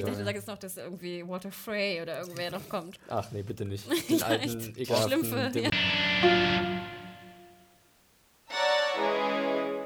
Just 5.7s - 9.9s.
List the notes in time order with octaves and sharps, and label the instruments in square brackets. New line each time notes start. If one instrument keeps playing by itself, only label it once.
[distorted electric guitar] F#2 D4
[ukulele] F4
[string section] C#5 D5 F#5 A5 A#5 E6
E3 G#3 C#4 G#4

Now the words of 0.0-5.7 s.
Ich dachte, ja. da gibt es noch, dass irgendwie Walter Frey oder irgendwer noch kommt. Ach nee, bitte nicht. Den alten, echt. ekelhaften, Schlümpfe, den ja.